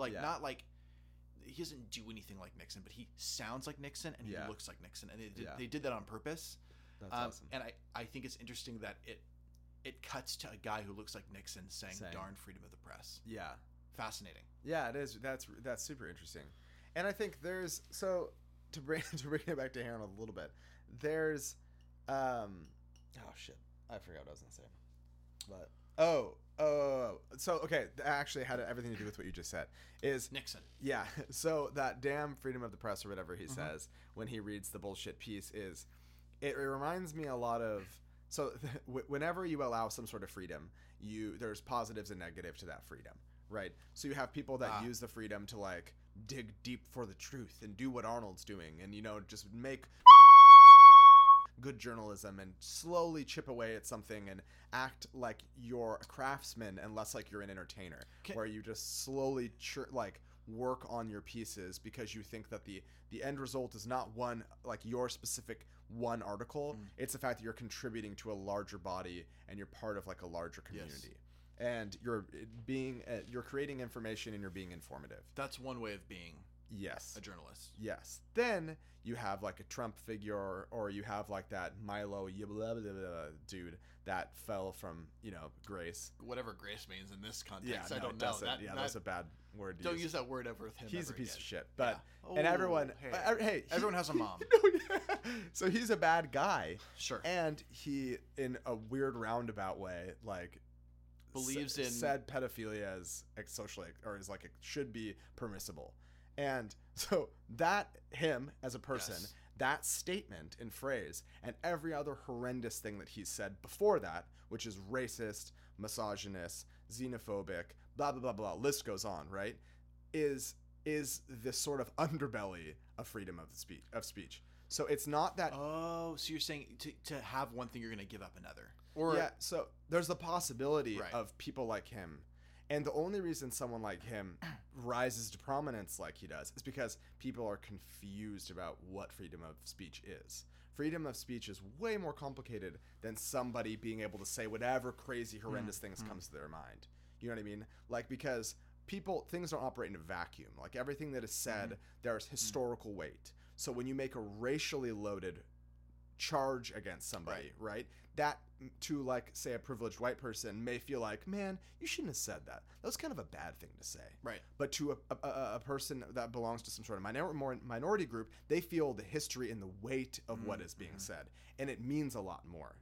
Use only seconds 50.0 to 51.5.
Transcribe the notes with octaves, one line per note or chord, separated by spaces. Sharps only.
B5
C#6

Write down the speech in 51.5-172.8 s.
good journalism and slowly chip away at something and act like you're a craftsman and less like you're an entertainer. Can- where you just slowly chur- like work on your pieces because you think that the the end result is not one like your specific one article. It's the fact that you're contributing to a larger body and you're part of like a larger community. Yes and you're being uh, you're creating information and you're being informative. That's one way of being yes a journalist. Yes. Then you have like a Trump figure, or you have like that Milo blah, blah, blah, dude that fell from you know grace. Whatever grace means in this context, Yeah, I no, don't know. That, yeah, that- that's a bad word. Don't use. use that word ever with him. He's a piece again. of shit. But Yeah. and everyone, Oh, hey. uh, hey, he- Everyone has a mom. so he's a bad guy. Sure. And he, in a weird roundabout way, like Believes s- in- said pedophilia is socially or is like it should be permissible. And so that him as a person, Yes. that statement and phrase, and every other horrendous thing that he's said before that, which is racist, misogynist, xenophobic, blah blah blah blah, list goes on, right? Is is this sort of underbelly of freedom of the speech of speech. So it's not that Oh, so you're saying to, to have one thing, you're going to give up another, or yeah, so there's the possibility Right. of people like him. And the only reason someone like him rises to prominence like he does is because people are confused about what freedom of speech is. Freedom of speech is way more complicated than somebody being able to say whatever crazy, hmm. horrendous things hmm. comes to their mind. You know what I mean? Like, because people, things don't operate in a vacuum. Like, everything that is said, mm-hmm. there's hmm. historical weight. So when you make a racially loaded charge against somebody, right. That mm, to like say a privileged white person may feel like, man, you shouldn't have said that. That was kind of a bad thing to say. Right. But to a, a, a- person that belongs to some sort of minor, minority group, they feel the history and the weight of what is being mm-hmm. said, and it means a lot more.